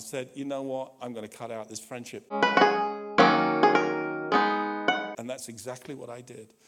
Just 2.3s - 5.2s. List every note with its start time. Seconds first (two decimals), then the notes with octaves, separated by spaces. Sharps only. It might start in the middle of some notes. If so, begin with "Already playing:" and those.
Already playing: G#3 C#4
2.43 B4
2.57 F#4
2.61 G#4
3.18 D#3 F#3 A#3 C#4
3.63 G#4
3.75 A#4
4.32 G#3 B3 D#4
4.88 F#5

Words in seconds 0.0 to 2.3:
said, you know what, I'm going to cut out this friendship.